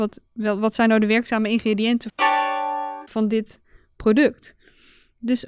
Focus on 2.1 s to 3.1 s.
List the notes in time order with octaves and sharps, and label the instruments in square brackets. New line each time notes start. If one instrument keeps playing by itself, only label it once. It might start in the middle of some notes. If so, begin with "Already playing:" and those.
[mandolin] D4 G4 C#5 A5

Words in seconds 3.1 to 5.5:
van dit product? Dus